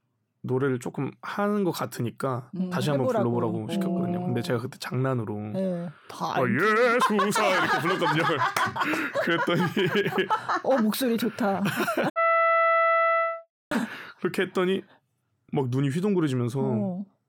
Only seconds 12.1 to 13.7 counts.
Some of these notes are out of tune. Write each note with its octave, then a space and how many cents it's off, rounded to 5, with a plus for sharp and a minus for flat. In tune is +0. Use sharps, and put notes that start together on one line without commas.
E5 +10